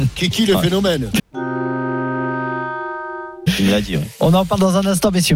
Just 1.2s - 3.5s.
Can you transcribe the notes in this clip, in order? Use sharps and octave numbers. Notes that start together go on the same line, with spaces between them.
C3 D#4 F4 F#4 G5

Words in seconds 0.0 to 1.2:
Kiki le phénomène.